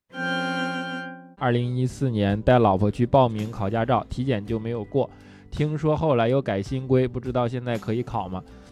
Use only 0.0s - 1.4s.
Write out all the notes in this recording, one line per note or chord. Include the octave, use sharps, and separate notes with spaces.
F3 C4 C#4 G5 F6 G6